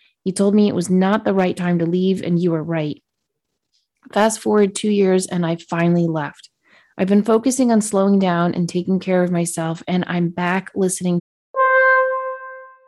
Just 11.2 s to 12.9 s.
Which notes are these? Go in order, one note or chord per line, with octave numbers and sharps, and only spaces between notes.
C5